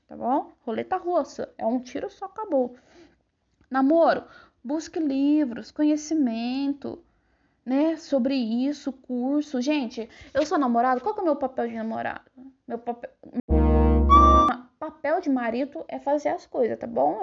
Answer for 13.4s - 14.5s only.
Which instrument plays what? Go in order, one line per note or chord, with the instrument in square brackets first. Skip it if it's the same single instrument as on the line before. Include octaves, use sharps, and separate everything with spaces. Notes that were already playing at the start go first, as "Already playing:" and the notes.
[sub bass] C#2 [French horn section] D#3 A#3
[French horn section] A#2 C4 D#4 [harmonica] D6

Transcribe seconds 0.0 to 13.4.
Tá bom? Roleta russa. É um tiro só, acabou. Namoro. Busque livros, conhecimento, né? Sobre isso, curso. Gente, eu sou namorado. Qual que é o meu papel de namorado? Meu papel,